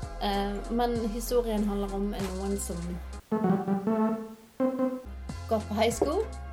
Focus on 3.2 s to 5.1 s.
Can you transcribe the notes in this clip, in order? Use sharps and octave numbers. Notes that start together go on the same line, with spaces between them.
A3
F#3
G3
G3
A3
C4
C4